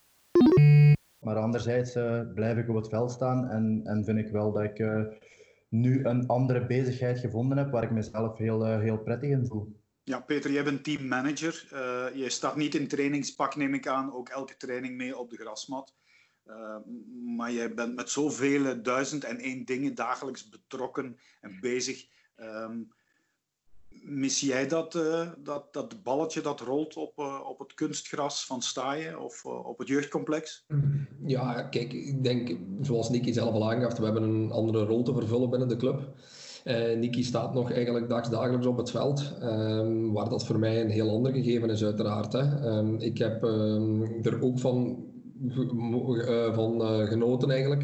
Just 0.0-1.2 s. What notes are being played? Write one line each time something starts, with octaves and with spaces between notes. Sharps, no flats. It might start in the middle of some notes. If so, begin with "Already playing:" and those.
F4
B3
D#4
F#4
D3